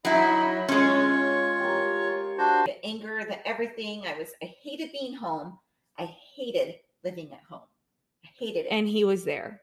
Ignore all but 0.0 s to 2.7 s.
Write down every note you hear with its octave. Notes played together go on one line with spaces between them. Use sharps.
F#3 D#4 E4 D#5 B5
G#3 C#4 F4 C#5 C#6
G4 A#4
D4 F#4 C5